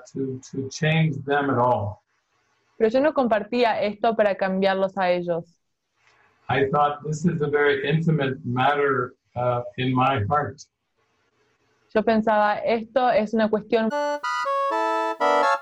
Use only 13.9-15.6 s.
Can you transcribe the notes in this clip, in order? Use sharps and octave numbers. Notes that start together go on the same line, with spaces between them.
D4 F#6
B5 D#6 F6 F#6
C#5
E4 A4 A5
B3 D4 A#4 E5 B5
C#5 F5 G#5 A5 E6 F6